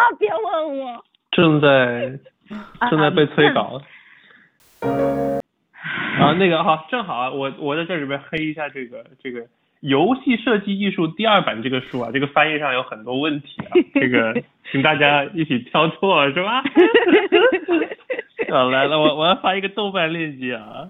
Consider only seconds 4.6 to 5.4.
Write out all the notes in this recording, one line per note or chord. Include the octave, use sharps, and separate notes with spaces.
C#2 C#3 A#3 C#4 A#4
C#5
C#5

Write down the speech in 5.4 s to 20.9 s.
啊，那个好，正好啊，我我在这里边黑一下这个这个游戏设计艺术第二版这个书啊，这个翻译上有很多问题啊，这个请大家一起挑错是吧？啊，来了，我我要发一个豆瓣链接啊，